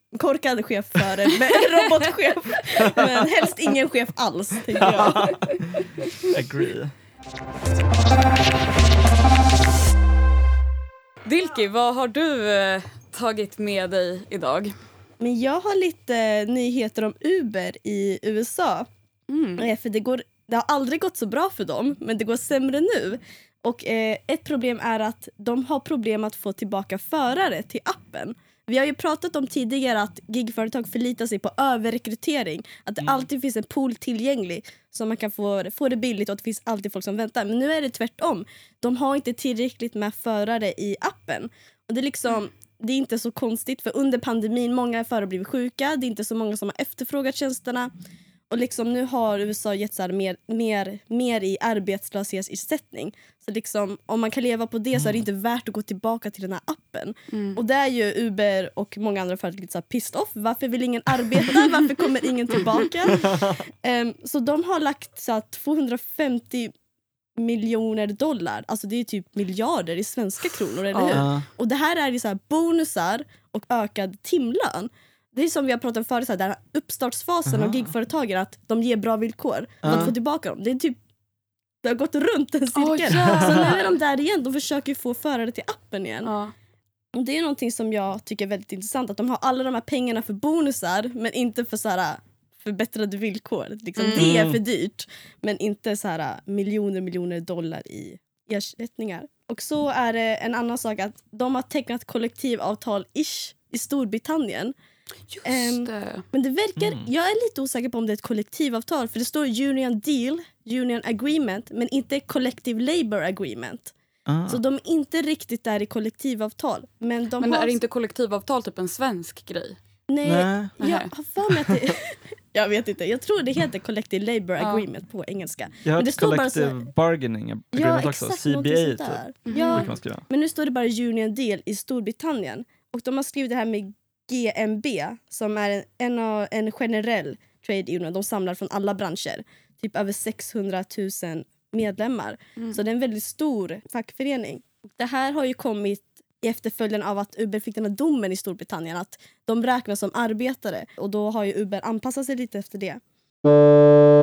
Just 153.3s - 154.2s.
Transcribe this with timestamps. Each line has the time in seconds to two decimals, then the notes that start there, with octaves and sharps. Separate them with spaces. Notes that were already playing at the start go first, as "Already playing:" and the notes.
153.45 D3